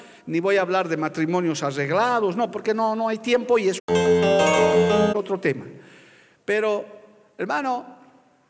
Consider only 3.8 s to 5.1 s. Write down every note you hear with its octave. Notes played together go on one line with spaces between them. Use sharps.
F2
C5
F2
G3
D#3 C5
C#5
F2 C5
F2
G#3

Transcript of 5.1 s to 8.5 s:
otro tema. Pero, hermano,